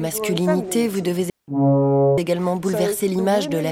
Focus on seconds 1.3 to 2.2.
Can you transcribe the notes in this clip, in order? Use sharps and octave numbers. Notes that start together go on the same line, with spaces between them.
C#3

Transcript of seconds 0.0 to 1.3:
masculinité, vous devez